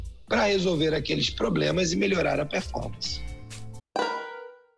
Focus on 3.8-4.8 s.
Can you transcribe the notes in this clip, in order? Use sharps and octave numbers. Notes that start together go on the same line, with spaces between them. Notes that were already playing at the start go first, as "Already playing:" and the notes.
A#4 B4 G5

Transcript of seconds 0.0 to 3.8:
para resolver aqueles problemas e melhorar a performance.